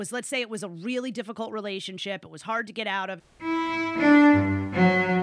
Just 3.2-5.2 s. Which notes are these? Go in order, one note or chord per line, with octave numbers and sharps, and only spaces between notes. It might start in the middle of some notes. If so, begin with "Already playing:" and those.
E4
D4
G2
F#3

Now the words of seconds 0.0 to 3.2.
was, let's say it was a really difficult relationship. It was hard to get out of.